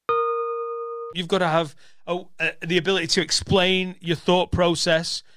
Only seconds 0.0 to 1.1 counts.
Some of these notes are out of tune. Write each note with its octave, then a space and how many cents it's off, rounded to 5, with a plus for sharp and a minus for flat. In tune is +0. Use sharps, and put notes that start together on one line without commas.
A#4 +0 D#6 -20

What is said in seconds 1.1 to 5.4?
You've got to have a, uh, the ability to explain your thought process